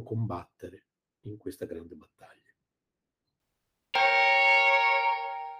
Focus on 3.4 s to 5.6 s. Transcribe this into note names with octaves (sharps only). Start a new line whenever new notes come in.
A#4 C#5 G5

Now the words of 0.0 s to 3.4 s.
combattere in questa grande battaglia.